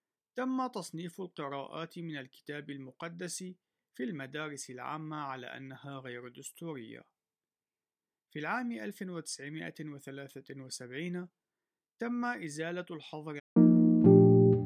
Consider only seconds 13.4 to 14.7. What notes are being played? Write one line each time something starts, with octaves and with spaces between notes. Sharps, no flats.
F3 A#3 D#4
A#2 F3 A3 D4 G4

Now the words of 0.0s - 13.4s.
تم تصنيف القراءات من الكتاب المقدس في المدارس العامة على أنها غير دستورية. في العام 1973 تم إزالة الحظر